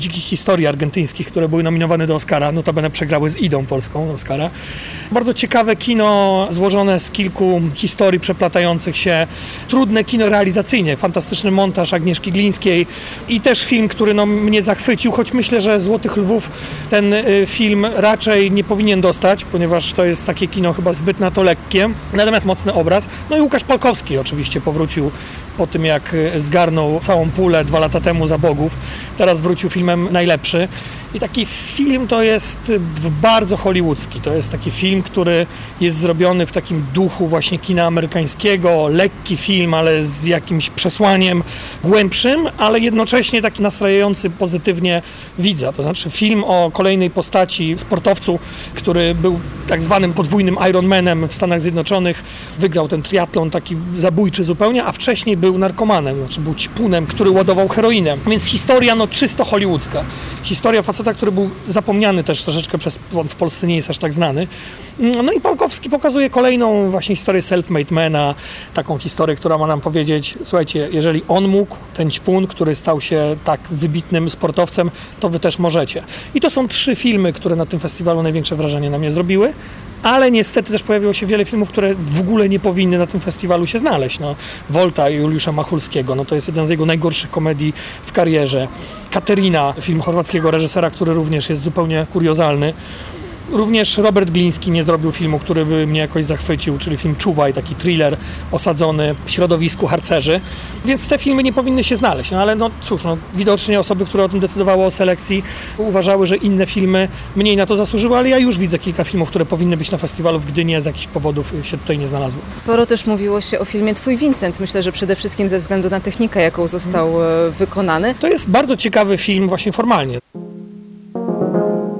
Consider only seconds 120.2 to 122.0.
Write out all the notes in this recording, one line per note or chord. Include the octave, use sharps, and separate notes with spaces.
F3 G#3
F#3 A#3
F3 G#3
D#3 F#3
F3 G#3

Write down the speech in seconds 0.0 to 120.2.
dzikich historii argentyńskich, które były nominowane do Oscara, notabene przegrały z Idą polską Oscara. Bardzo ciekawe kino złożone z kilku historii przeplatających się, trudne kino realizacyjnie, fantastyczny montaż Agnieszki Glińskiej i też film, który no, mnie zachwycił, choć myślę, że Złotych Lwów ten y, film raczej nie powinien dostać, ponieważ to jest takie kino chyba zbyt na to lekkie, natomiast mocny obraz. No i Łukasz Palkowski oczywiście oczywiście powrócił po tym, jak zgarnął całą pulę dwa lata temu za Bogów. Teraz wrócił filmem najlepszy. I taki film to jest bardzo hollywoodzki. To jest taki film, który jest zrobiony w takim duchu właśnie kina amerykańskiego. Lekki film, ale z jakimś przesłaniem głębszym, ale jednocześnie taki nastrajający pozytywnie widza. To znaczy film o kolejnej postaci, sportowcu, który był tak zwanym podwójnym Ironmanem w Stanach Zjednoczonych. Wygrał ten triatlon taki zabójczy zupełnie, a wcześniej był narkomanem, znaczy był ćpunem, który ładował heroinę. Więc historia no czysto hollywoodzka. Historia faceta, który był zapomniany też troszeczkę przez, on w Polsce nie jest aż tak znany. No i Palkowski pokazuje kolejną właśnie historię self-made mana, taką historię, która ma nam powiedzieć, słuchajcie, jeżeli on mógł, ten ćpun, który stał się tak wybitnym sportowcem, to wy też możecie. I to są trzy filmy, które na tym festiwalu największe wrażenie na mnie zrobiły ale niestety też pojawiło się wiele filmów, które w ogóle nie powinny na tym festiwalu się znaleźć. No, Volta Juliusza Machulskiego, no to jest jeden z jego najgorszych komedii w karierze. Katerina, film chorwackiego reżysera, który również jest zupełnie kuriozalny. Również Robert Gliński nie zrobił filmu, który by mnie jakoś zachwycił, czyli film Czuwaj, taki thriller osadzony w środowisku harcerzy. Więc te filmy nie powinny się znaleźć. No ale no cóż, no, widocznie osoby, które o tym decydowały o selekcji, uważały, że inne filmy mniej na to zasłużyły, ale ja już widzę kilka filmów, które powinny być na festiwalu w Gdyni, z jakichś powodów się tutaj nie znalazły. Sporo też mówiło się o filmie Twój Vincent. Myślę, że przede wszystkim ze względu na technikę, jaką został hmm. wykonany. To jest bardzo ciekawy film właśnie formalnie.